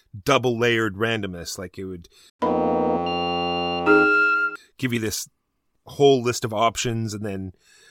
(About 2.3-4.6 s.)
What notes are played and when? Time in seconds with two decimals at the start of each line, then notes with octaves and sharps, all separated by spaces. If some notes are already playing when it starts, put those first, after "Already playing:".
2.42 F2 A#3 B3 D#4 B5
3.06 F6
3.86 D#4 G#4 E6 F6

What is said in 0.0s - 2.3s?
double layered randomness. Like it would